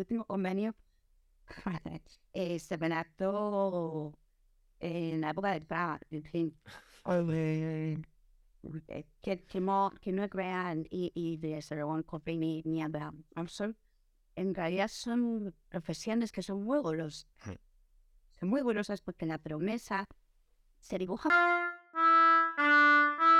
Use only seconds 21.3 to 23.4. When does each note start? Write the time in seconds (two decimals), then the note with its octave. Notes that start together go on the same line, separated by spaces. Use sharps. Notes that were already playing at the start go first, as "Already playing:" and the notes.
Already playing: F4
21.96 E4
22.58 D4
23.20 E4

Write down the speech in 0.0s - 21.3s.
último convenio eh, se redactó en la época de Praga, en fin. que, que, no, que no crean y, y de ser copy ni, ni Son, en realidad son profesiones que son muy golosas. Son muy golosas porque la promesa se dibuja